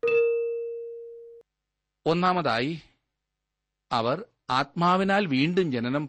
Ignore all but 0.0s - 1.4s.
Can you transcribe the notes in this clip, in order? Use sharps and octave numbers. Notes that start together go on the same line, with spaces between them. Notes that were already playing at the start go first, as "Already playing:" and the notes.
A#4 E7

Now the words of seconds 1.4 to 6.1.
ഒന്നാമതായി അവർ ആത്മാവിനാൽ വീണ്ടും ജനനം